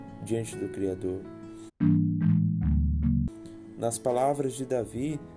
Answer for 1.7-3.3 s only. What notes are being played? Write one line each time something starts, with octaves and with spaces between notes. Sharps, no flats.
G#2 E3 G3 A#3 D4
A2 E3 G#3
D2 D3 G3 A#3
C#3 F#3 A#3